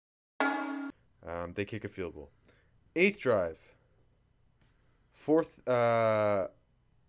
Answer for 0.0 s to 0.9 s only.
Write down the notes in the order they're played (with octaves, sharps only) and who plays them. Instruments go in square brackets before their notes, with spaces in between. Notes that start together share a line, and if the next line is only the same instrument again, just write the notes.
[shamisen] C#4 D#4